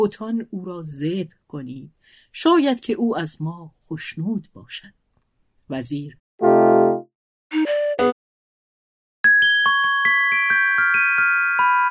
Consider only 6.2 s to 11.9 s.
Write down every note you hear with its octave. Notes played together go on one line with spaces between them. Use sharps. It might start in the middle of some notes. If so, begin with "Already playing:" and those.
C3 A3 D#4 F4 G4
D#4
D5
B3 G#4
G#6
G7
C#6
C#6
B6
D7
G6
F6
D#7
F6
B5